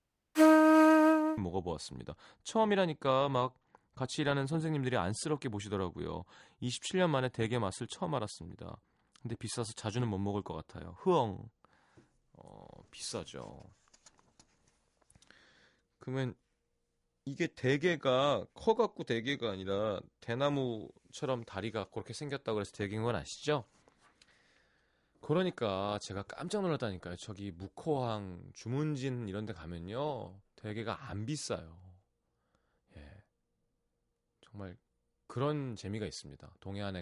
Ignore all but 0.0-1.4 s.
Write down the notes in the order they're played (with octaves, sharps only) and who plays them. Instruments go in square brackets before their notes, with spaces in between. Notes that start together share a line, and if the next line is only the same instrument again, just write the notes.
[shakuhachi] D#4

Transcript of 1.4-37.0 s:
먹어보았습니다. 처음이라니까 막 같이 일하는 선생님들이 안쓰럽게 보시더라고요. 27년 만에 대게 맛을 처음 알았습니다. 근데 비싸서 자주는 못 먹을 것 같아요. 흐엉. 어, 비싸죠. 그러면 이게 대게가 커갖고 대게가 아니라 대나무처럼 다리가 그렇게 생겼다고 그래서 대게인 건 아시죠? 그러니까 제가 깜짝 놀랐다니까요. 저기 묵호항, 주문진 이런 데 가면요. 대게가 안 비싸요. 예. 정말 그런 재미가 있습니다. 동해안에